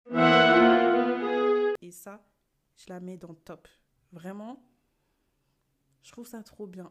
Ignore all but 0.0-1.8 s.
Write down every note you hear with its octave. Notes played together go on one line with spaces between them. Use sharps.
E3 A#3 B3 C5 E5 F#5
A#3 F4
B3
G#4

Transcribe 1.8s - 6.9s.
Et ça, je la mets dans top. Vraiment, je trouve ça trop bien.